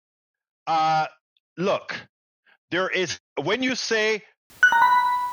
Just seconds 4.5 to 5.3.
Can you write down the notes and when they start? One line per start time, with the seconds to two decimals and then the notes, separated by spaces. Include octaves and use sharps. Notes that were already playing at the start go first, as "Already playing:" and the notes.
4.63 F#6
4.72 A#5
4.82 B5